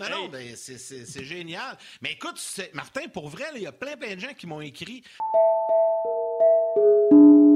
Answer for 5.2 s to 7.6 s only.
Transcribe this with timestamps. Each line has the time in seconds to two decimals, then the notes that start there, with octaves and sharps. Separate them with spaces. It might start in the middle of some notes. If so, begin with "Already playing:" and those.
Already playing: A5
5.34 E5
5.69 E5
6.05 A#4
6.40 E5
6.76 G#4
7.11 D4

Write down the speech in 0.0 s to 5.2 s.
Non, non, ben, c'est génial. Mais écoute, Martin, pour vrai, il y a plein, plein de gens qui m'ont écrit